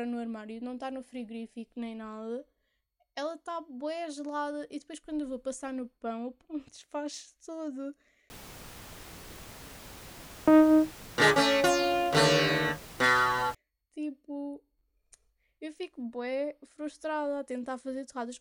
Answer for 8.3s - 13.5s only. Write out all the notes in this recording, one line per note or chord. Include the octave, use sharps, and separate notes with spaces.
D#4
A#2 D3 G#3
A3 C#4
F4
D#2 D3 A3
B2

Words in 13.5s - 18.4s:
Tipo, eu fico bué frustrada a tentar fazer torradas.